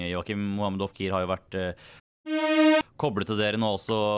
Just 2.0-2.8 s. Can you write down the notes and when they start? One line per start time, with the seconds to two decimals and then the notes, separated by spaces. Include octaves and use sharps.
2.25 D#4